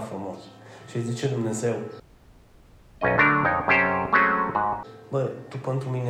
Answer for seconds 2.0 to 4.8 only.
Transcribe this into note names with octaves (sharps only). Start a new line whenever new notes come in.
B1 F#2 C#4 D#5
D3 F#3 A3 D4 A#4
F2 D#4 C#5
F#2 C3 C#4 G4 A4 C5
F#3 G#3 A3 C4 C#4 F#4
G#2 F#4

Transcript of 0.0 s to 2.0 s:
frumos și îi zice Dumnezeu,